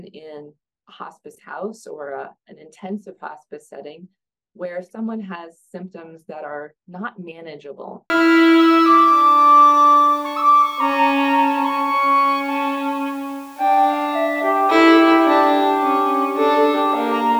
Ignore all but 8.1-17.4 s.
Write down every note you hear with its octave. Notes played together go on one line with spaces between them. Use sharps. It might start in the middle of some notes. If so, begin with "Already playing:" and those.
Already playing: E4 F6
E6
D6
D4
C#6
E6
D6
C#6
C#4 A#5
A5
A#5
A5
C#6
C#4
A5
D4 G5
F5
E5
G4
E4 A4
G4
D4
C#4
D4 A4
A4
G4
A#3 F5
A#5